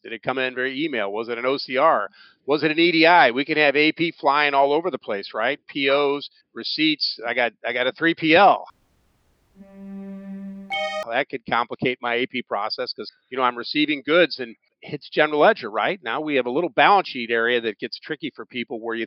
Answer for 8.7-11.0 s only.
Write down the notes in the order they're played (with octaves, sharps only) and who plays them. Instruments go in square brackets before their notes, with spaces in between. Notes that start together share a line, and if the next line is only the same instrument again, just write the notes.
[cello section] G3
[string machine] D#5 [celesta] G5 C#7 G7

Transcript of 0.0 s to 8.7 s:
Did it come in via email? Was it an OCR? Was it an EDI? We can have AP flying all over the place, right? POs, receipts. I got I got a 3PL.